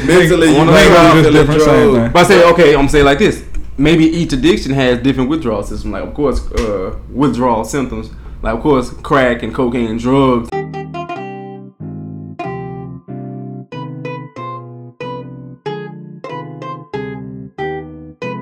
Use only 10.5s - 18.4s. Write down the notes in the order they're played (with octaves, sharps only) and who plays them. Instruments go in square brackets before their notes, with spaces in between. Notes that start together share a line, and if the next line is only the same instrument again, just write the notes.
[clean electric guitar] D#2 D#3 G3 C4 [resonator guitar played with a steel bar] G4
[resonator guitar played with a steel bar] G4
F4
F4
[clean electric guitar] C3 G3 D4 [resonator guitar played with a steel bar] G4
[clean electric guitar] G2 D#3 G#3 C4 F4
[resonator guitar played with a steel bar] F4
[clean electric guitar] D2 C3 F3 C4 [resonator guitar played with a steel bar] G4
[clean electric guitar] C3 G3 D4 F4
[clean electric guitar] C3 D#3 B3 [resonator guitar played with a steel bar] B4
[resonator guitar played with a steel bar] B4
[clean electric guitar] B2 B3 F4 G#4 [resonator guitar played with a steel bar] C5
[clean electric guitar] C2 C3 F3 B3 D4 [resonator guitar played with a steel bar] B4
[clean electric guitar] D3 F3 G#3 [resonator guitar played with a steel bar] G#4
[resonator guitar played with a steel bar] C5
[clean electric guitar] C3 D#3 B3 F4 G#4 [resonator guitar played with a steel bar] B4
[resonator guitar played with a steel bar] C5
[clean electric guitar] D2 C3 G3 C4 [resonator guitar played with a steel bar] G#4
[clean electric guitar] D#2 D#3 B3 [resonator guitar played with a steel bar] G4
[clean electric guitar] C3 F3 G#3 B3 [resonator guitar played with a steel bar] B4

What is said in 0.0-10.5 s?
yeah, mentally you One might of them not different, same drove. thing. But I say okay, I'm saying like this. Maybe each addiction has different withdrawal system. Like of course, uh, withdrawal symptoms. Like of course, crack and cocaine and drugs.